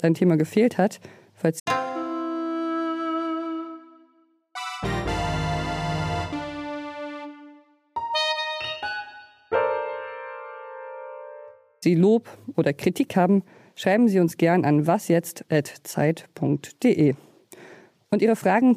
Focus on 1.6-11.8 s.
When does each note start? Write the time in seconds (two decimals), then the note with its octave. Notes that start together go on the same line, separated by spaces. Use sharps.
1.67 C4 F4
1.95 E4
4.55 F#5 B5 D6 E6
4.82 A#1 D#3 G3 F4 G4 A#6
5.05 G#1 F2 D#3 F5 A5 B5
6.32 D4
7.96 A#5
8.14 D#5
8.36 D#5
8.61 E7 F7
8.83 G#5 F#6
9.52 A4 A#4 C5 D5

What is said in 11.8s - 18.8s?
Sie Lob oder Kritik haben, schreiben Sie uns gern an wasjetzt.zeit.de. Und Ihre Fragen